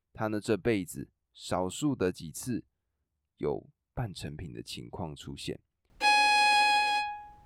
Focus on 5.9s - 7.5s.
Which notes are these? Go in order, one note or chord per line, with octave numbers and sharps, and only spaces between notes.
G#5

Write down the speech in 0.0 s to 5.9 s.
他呢这辈子少数的几次有半成品的情况出现。